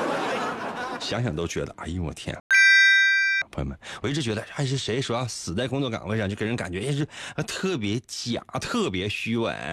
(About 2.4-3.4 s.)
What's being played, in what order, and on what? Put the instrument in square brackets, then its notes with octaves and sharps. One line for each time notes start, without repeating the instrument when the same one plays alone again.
[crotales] G6 B6 D7